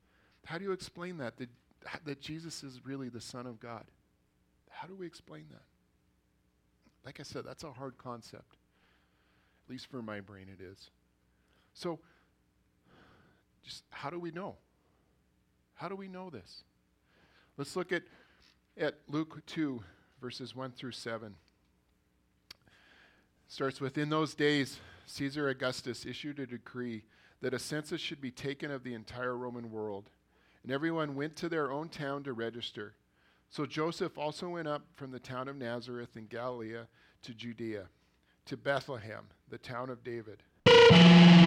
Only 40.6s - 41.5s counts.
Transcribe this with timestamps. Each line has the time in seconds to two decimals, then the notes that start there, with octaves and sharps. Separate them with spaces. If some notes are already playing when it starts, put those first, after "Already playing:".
40.67 A#4 B4
40.91 F3 E4